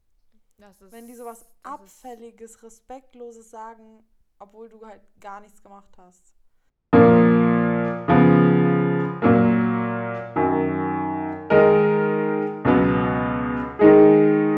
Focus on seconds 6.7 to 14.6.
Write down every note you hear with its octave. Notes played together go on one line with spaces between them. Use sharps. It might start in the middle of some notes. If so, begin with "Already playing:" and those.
A#2 F3 A#3
C#3 F3 B3
A#2 F#3 A#3
F#2 D#3 F#3
D#3 G#3 D#4 A#4 D#5
C#2 B2 F#3 B3
D#3 G#3 D#4 G#4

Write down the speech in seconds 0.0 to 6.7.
Das ist, Wenn die sowas Abfälliges, Respektloses sagen, obwohl du halt gar nichts gemacht hast.